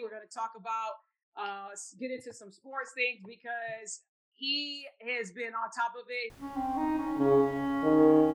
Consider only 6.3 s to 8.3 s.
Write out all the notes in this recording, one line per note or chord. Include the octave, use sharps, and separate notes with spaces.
C#4
C4
D#4
C#4
C#3 C#4
D#3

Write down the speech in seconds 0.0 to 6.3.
We're going to talk about uh, get into some sports things because he has been on top of it.